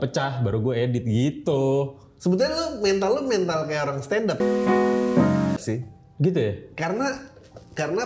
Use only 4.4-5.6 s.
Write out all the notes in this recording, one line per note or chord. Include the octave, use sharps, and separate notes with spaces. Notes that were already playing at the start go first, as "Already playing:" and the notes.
Already playing: G#3 B3 F#4
G#3 B3 F#4
F#2 C#3 G#3 D#4